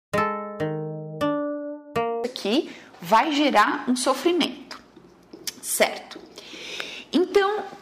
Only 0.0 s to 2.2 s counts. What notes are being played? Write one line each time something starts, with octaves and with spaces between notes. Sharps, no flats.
G#3 A4
D#3
D4
A#3